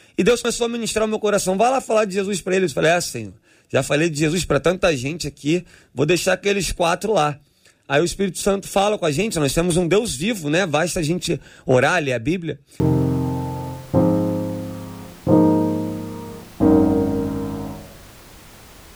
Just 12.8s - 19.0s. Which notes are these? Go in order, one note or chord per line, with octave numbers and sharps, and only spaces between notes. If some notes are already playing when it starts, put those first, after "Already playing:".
Already playing: F2 C3 D#3
G#2 F3 C4
G#2 F3 A#3 D#4
G#1 F#2 D#3